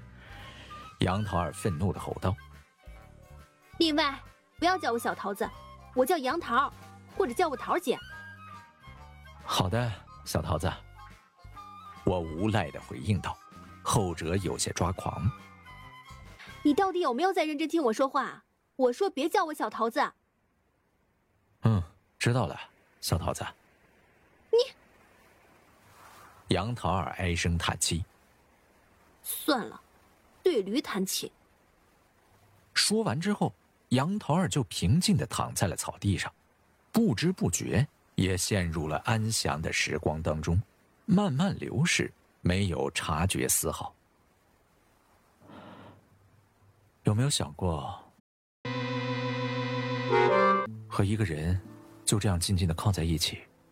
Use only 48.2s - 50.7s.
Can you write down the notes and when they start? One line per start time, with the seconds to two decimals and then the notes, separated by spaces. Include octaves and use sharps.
48.65 B2 C4 B4
50.11 F#4 G#4 A#4
50.30 G3 C5 D5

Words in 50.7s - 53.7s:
和一个人就这样静静的靠在一起，